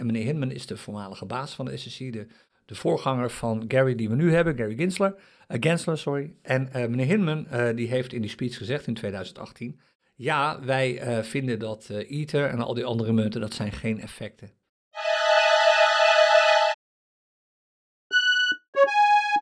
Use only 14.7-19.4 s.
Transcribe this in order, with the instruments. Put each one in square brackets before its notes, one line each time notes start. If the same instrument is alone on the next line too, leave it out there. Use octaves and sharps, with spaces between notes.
[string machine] D#5 E5 G#5 A5 F#6
[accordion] F#6
C#5
G#5